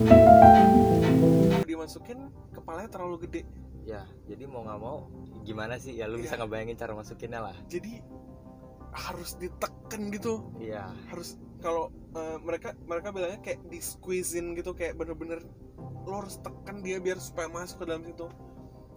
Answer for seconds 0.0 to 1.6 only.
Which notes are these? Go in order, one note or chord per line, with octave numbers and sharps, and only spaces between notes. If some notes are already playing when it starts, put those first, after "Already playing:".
Already playing: A2
A2 E5
A2 F5
A2 G5
G3
A2
E3
C3
E3
G3